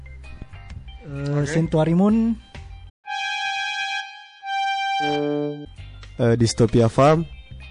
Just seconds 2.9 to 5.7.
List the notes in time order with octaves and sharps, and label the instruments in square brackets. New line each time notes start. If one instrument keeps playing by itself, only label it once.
[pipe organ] G5 G#5
G5
[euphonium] D3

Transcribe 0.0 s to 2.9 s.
Eh, Sanctuary Moon,